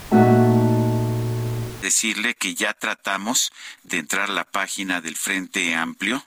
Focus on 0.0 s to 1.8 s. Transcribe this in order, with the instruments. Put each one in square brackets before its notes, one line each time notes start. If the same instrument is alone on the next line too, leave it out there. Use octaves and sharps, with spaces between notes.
[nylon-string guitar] A#2 A3 D#4 F#4 E5 A5